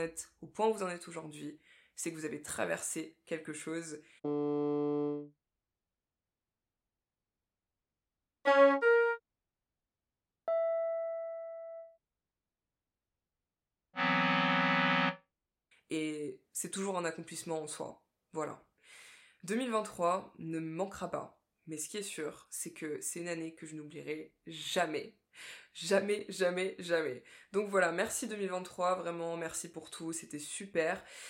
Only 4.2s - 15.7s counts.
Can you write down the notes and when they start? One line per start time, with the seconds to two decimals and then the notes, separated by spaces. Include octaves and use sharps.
4.24 D3
8.46 C#4
8.82 A#4
10.48 E5
13.96 E3 F#3 B3 C4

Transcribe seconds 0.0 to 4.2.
êtes au point où vous en êtes aujourd'hui, c'est que vous avez traversé quelque chose